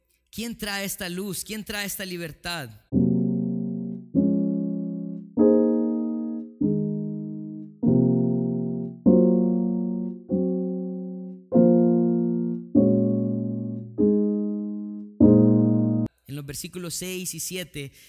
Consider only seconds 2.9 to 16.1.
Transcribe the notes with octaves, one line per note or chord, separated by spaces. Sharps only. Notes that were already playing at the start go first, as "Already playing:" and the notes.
C3 F#3 A#3
F3 G#3 C#4
A#3 D#4 G#4 C5
D#3 G#3 D#4 G#4
C3 F3 A#3
F#3 A#3 F4 C5
F#3 C4 F#4
F3 A#3 F4 C5
A#2 G#3 C#4 F#4 C#5
G#3 D#4 G#4
A#2 G#3 D#4 G#4 C5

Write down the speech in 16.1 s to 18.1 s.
En los versículos 6 y 7,